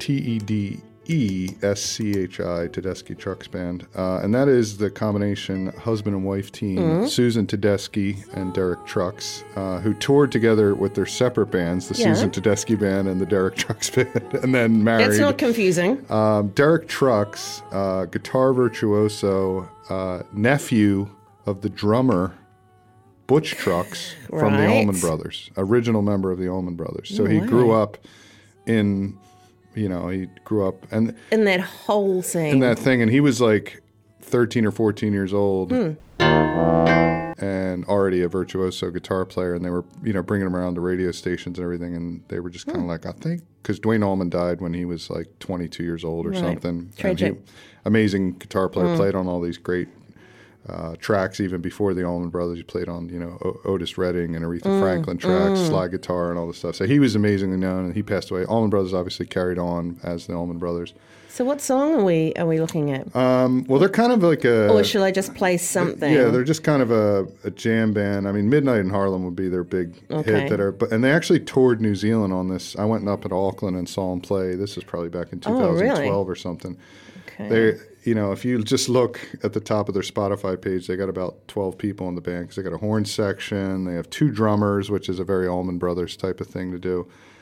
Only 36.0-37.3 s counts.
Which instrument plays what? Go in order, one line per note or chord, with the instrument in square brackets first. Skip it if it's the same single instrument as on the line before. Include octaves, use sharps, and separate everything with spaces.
[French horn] D#2 [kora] D#3 F4
[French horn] E2
[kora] E3 C5